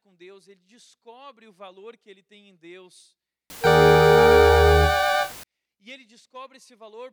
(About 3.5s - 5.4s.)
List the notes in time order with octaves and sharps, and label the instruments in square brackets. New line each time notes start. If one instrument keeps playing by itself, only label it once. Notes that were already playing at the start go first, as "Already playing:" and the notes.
[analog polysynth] D#2 G#4 [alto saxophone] A#4 [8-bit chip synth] D5 F#5 G5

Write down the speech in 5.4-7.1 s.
E ele descobre esse valor